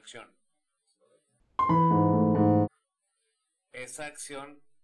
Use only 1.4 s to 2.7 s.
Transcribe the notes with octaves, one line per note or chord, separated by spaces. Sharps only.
C6
E3 B5
G#2
A3
G#2